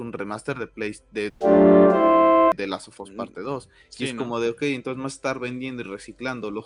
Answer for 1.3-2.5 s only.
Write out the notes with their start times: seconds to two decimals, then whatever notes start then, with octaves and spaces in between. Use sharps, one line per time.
1.43 F#3 A3 D4 F4 G4
1.91 E4 C5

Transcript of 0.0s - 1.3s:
un remaster de, Play, de,